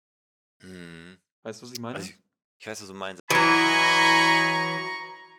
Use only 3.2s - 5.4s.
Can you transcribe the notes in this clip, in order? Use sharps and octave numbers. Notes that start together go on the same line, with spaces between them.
E3 F#3 D#5 G#5 A#5 B5 C#6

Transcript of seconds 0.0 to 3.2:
Hm. Weißt du, was ich meine? Also ich, ich weiß, was du meinst.